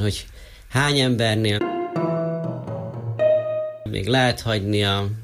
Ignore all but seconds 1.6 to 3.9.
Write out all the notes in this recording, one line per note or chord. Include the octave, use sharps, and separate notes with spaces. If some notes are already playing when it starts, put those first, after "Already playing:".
F4
E3
B1
A2
A#2
D#5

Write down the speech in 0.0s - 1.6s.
hogy hány embernél